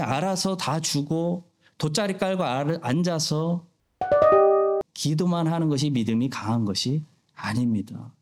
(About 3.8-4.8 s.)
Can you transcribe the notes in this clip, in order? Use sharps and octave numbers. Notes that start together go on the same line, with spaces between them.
F#5
D5
D#5
G4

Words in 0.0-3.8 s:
알아서 다 주고 돗자리 깔고 앉아서